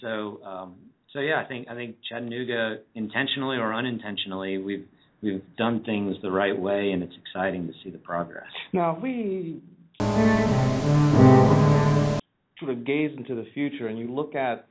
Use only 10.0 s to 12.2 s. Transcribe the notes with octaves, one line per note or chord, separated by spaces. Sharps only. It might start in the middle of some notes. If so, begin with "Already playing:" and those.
Already playing: A2 G#3 D4
A3
C3
D3
A2 C3 G#3 B3
D3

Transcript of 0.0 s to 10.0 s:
So, um, so yeah, I think I think Chattanooga, intentionally or unintentionally, we've we've done things the right way, and it's exciting to see the progress. Now, if we